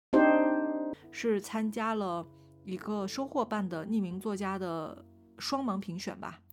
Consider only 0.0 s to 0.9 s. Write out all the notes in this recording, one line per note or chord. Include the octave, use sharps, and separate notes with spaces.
C4 D4 D#4 G4 C5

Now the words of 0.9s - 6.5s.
是参加了一个收获办的匿名作家的双盲评选吧。